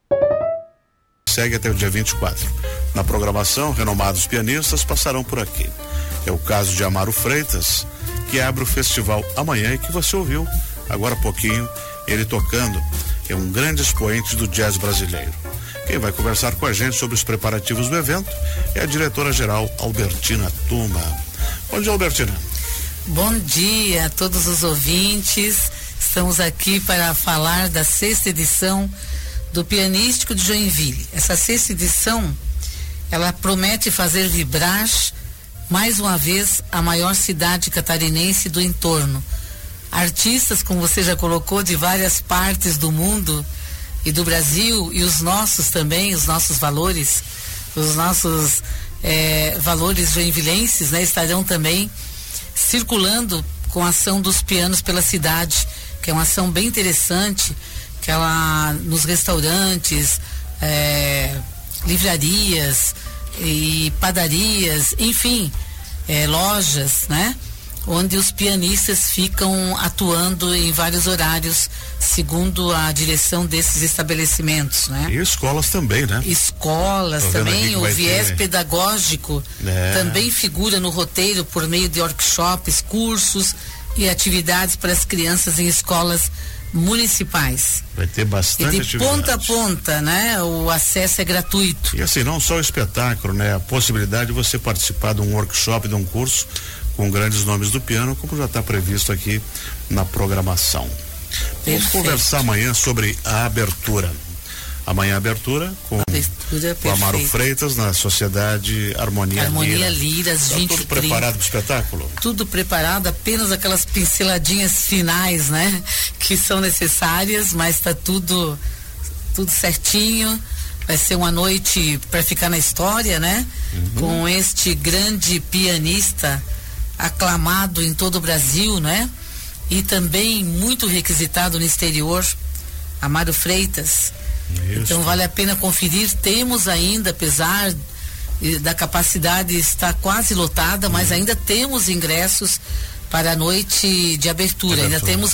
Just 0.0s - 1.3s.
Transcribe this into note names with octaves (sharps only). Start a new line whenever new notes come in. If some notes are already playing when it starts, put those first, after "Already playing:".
C#5
D5
D#5
E5